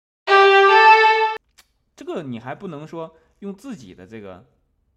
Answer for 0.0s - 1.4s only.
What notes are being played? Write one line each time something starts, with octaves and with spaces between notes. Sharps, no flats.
G4
A4